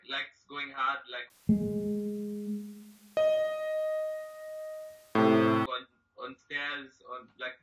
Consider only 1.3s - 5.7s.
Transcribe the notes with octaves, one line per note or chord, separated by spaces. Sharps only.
G#3
D#5
A2 C3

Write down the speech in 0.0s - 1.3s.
likes going hard like